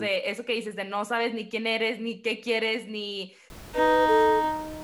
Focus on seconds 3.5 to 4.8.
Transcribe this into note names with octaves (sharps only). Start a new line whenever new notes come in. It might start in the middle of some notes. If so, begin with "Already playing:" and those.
D#4 B4
A4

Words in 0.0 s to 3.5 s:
de eso que dices, de no sabes ni quién eres, ni qué quieres, ni